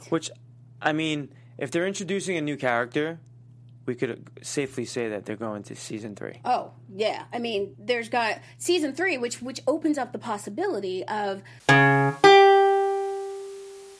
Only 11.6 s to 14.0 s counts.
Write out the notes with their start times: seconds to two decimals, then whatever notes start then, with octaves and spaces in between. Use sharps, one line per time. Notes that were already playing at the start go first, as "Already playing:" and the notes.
11.69 C#3
12.24 G4